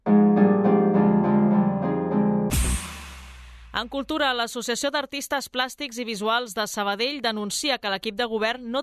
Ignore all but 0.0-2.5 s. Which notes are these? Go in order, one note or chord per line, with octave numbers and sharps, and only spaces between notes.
G#2 F3 G#3
A#2 G3 D4 G#4
G#2 F3 C4 G4
F2 D3 G#3 D4 F4
D3 F3 G#3
F2 D3 G3
F3 C4 D#4 G#4
D3 G#3 C4